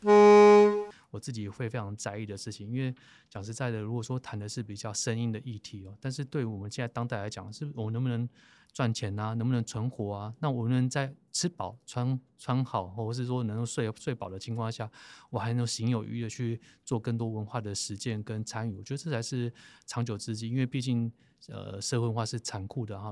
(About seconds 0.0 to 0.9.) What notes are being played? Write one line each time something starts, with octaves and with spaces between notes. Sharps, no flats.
G#3